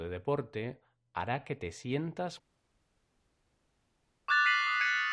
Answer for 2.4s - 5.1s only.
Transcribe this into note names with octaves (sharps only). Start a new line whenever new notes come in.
C#6 D6 F6 F#6 G#6 A6
F6 F#6 B6 C7 D#7 F#7
D#6 C7
G#6 C#7 D#7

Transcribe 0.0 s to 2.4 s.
de deporte hará que te sientas